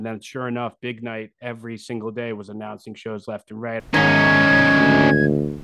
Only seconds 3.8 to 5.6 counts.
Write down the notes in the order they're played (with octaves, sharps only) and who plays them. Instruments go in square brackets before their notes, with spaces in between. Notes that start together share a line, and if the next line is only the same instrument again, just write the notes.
[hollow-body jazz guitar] G#2 D#3 [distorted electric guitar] C#4 D#4 [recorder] G#6
[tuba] D2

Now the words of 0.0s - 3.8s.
And then sure enough, Big Night every single day was announcing shows left and right.